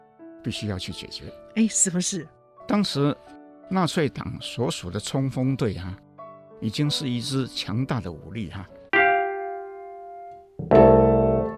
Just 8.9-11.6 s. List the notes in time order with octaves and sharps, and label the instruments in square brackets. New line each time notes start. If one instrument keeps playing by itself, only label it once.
[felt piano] F4 [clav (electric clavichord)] G4 F5
[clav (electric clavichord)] C2 [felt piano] A3 A4